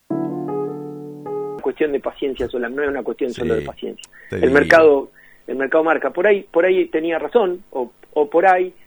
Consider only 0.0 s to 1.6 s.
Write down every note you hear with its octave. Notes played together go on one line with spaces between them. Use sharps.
D3 F#3 B3 E4
F4
G#4
A4
G#4